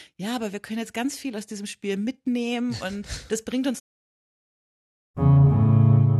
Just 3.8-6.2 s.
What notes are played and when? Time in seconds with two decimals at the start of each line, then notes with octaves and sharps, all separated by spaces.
5.17 E2 C#3
5.48 A2 C#3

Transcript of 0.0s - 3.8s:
ja, aber wir können jetzt ganz viel aus diesem Spiel mitnehmen und das bringt uns